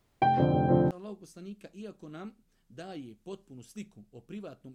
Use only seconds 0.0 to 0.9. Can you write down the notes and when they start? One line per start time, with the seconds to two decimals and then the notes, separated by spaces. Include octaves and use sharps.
0.22 F1 G5
0.37 F2 D3 F3 C4
0.53 F1
0.68 D3 F3 C4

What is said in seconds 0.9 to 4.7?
Allahog poslanika, iako nam daje potpunu sliku o privatnom